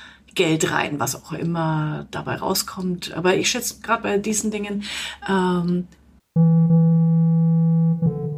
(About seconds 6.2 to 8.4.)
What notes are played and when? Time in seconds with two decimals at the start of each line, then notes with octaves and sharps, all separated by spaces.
6.36 E3
6.70 E3
8.02 E3
8.06 D3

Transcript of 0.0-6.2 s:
Geld rein, was auch immer dabei rauskommt. Aber ich schätze gerade bei diesen Dingen ähm,